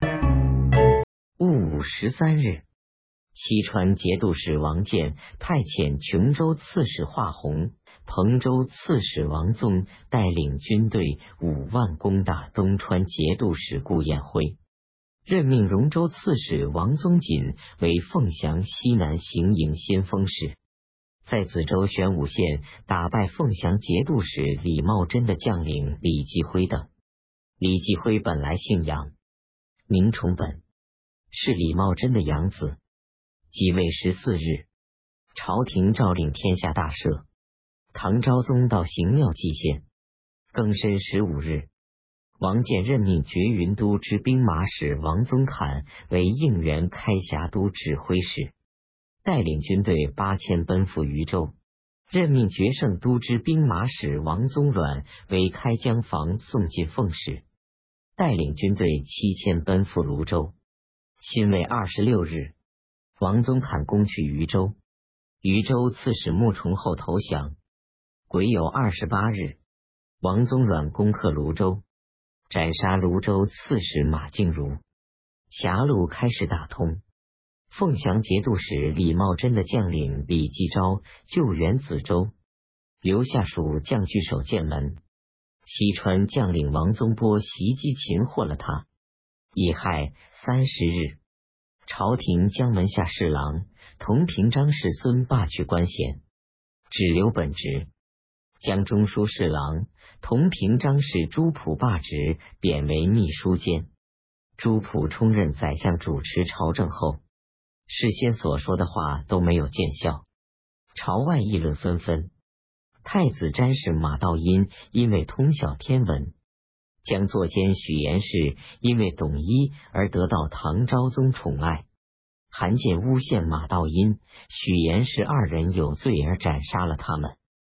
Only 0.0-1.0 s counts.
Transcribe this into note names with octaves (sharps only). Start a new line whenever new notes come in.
D#3 D5 E5
C2 C#4
B2 A4 C#5 E5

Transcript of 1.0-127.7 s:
戊午十三日。西川节度使王建派遣琼州刺史华宏、彭州刺史王宗带领军队五万攻打东川节度使顾彦辉。任命荣州刺史王宗锦为凤翔西南行营先锋使。在梓州玄武县打败凤翔节度使李茂贞的将领李继辉等。李继辉本来姓杨，名崇本，是李茂贞的养子。即位十四日，朝廷诏令天下大赦。唐昭宗到行庙祭献。庚申十五日，王建任命绝云都之兵马使王宗侃为应元开峡都指挥使。带领军队八千奔赴渝州，任命决胜都之兵马使王宗阮为开江防宋进奉使，带领军队七千奔赴泸州。辛未二十六日，王宗侃攻取渝州，渝州刺史穆崇厚投降。癸酉二十八日，王宗阮攻克泸州，斩杀泸州刺史马敬如，狭路开始打通。凤翔节度使李茂贞的将领李继昭救援梓州，留下属将据守剑门。西川将领王宗波袭击擒获了他。乙亥三十日，朝廷将门下侍郎同平章事孙罢去官衔，只留本职；将中书侍郎同平章事朱普罢职，贬为秘书监。朱普充任宰相，主持朝政后。事先所说的话都没有见效，朝外议论纷纷。太子詹事马道因因为通晓天文，将作监许延氏因为懂医而得到唐昭宗宠爱。韩建诬陷马道因、许延氏二人有罪而斩杀了他们，